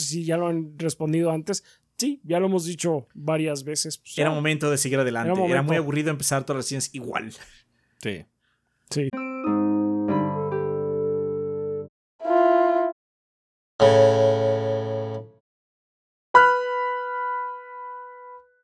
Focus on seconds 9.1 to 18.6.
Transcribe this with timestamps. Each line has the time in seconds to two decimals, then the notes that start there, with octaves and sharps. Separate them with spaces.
9.13 C4 E6 D7
9.44 G#2 D#4 D#6
10.08 G2 D3 B5
10.34 A4
10.51 G4 A4
12.24 E4 F4
13.80 A2 C#3
16.34 B4 B5 F6 F#6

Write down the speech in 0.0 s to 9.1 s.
si ya lo han respondido antes. Sí, ya lo hemos dicho varias veces. Pues, Era momento de seguir adelante. Era Era, muy aburrido empezar todas las reseñas igual. Sí. Sí,